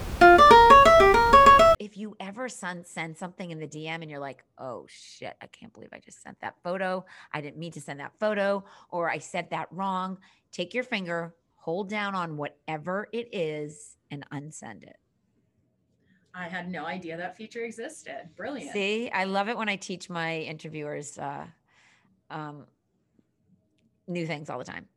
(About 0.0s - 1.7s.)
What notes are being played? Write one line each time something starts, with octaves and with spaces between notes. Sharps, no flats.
F4
D5
A#4
C#5
E5
G4
A#4
C#5
C#5
E5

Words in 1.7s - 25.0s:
If you ever send, send something in the DM and you're like, oh shit, I can't believe I just sent that photo. I didn't mean to send that photo, or I said that wrong, take your finger, hold down on whatever it is, and unsend it. I had no idea that feature existed. Brilliant. See, I love it when I teach my interviewers uh, um, new things all the time.